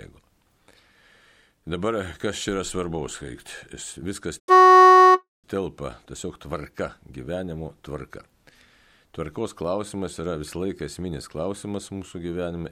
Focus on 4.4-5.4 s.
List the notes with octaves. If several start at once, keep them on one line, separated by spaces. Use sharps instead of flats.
F#4